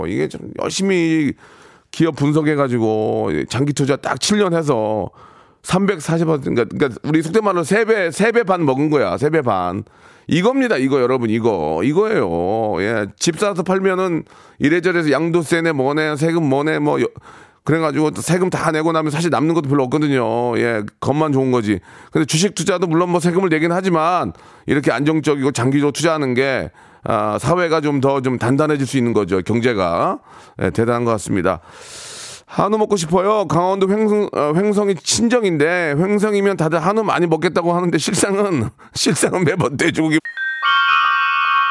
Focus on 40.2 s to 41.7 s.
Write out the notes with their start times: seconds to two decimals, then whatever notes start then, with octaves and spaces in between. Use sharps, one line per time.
40.25 A#6
40.37 G6
40.62 C#6 D6 F6 C#7 F#7 G7
40.88 D#6 E6 F#6 D#7
41.05 D6
41.45 C#6